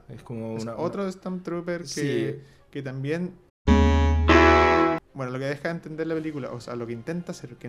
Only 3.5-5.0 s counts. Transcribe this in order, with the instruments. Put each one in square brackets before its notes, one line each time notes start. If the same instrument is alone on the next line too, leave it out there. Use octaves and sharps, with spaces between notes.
[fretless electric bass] D#2 G#3 B3 [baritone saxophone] C#3
[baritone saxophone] E2 [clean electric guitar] E3 [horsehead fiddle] E4 F#4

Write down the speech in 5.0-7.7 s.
bueno, lo que deja de entender la película, o sea, lo que intenta hacer, que